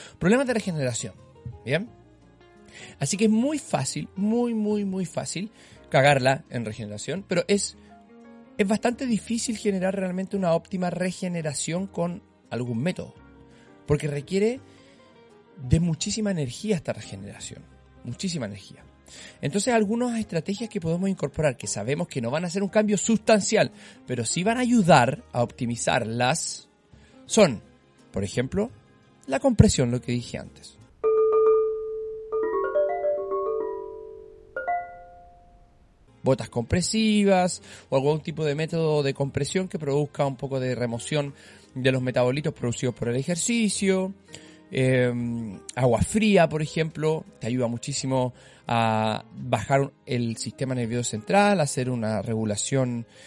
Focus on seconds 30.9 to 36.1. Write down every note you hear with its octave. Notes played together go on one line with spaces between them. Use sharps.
A4
A4
A4
A4
A4
F4
G4
C5
D5
F5
D5
G4
G4
A4
F4
C5
F5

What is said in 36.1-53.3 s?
Botas compresivas o algún tipo de método de compresión que produzca un poco de remoción de los metabolitos producidos por el ejercicio. Eh, agua fría, por ejemplo, te ayuda muchísimo a bajar el sistema nervioso central, hacer una regulación